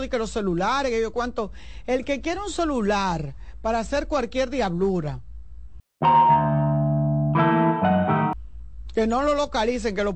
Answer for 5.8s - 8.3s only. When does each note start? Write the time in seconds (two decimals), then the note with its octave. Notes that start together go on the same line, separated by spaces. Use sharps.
6.02 D#2 F#4 C5 A#5
6.29 D2
7.35 E3 A3 A#3 E4 A4
7.82 F#2 F#3 D#5 F#5
8.08 A2 D#3 A3 G4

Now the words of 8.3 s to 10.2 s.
que no lo localicen, que lo